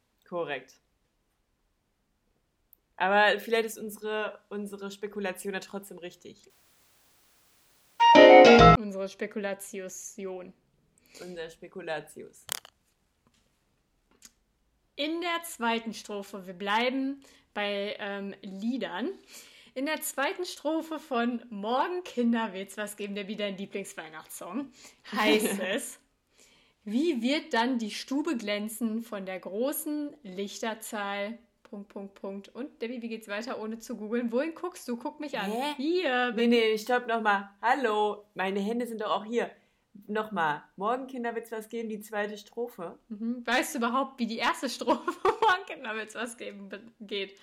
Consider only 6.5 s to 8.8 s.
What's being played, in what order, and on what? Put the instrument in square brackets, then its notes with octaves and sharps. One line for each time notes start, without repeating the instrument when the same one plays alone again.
[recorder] A#5
[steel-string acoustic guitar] C4 [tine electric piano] D4 F4 G#4 [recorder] D#5
[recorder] F#5
[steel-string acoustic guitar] A#3 C#4 F5 [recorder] A#4
[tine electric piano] A#1 E3 E6 [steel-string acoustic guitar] G#3 [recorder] F5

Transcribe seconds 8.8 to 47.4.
Unsere Spekulation. Unser Spekulatius. In der zweiten Strophe, wir bleiben bei ähm, Liedern. In der zweiten Strophe von Morgen Kinder wird's was geben, der wieder ein Lieblingsweihnachtssong, heißt es, wie wird dann die Stube glänzen von der großen Lichterzahl? Punkt, Punkt, Punkt. Und Debbie, wie geht's weiter, ohne zu googeln? Wohin guckst du? Guck mich an. Hä? Hier. Nee, nee, stopp nochmal. Hallo, meine Hände sind doch auch hier. Nochmal. Morgen, Kinder, wird's was geben, die zweite Strophe. Mhm. Weißt du überhaupt, wie die erste Strophe Morgen Kinder wird's was geben be- geht?